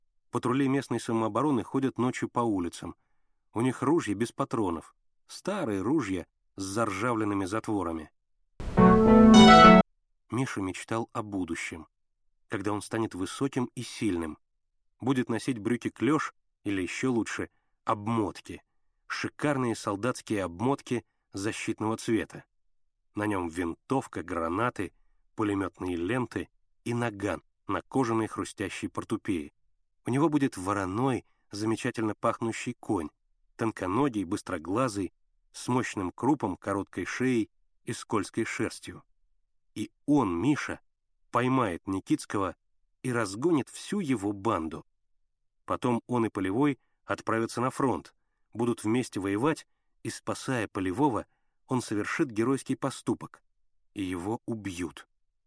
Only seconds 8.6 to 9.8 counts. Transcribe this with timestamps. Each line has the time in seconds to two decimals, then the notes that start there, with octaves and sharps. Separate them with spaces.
8.77 B2 F#3 A3
9.06 B2 A3
9.34 A2 E3 G3 F#5
9.48 E5
9.61 A2 F#3 A3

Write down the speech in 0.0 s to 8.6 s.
Патрули местной самообороны ходят ночью по улицам. У них ружья без патронов. Старые ружья с заржавленными затворами.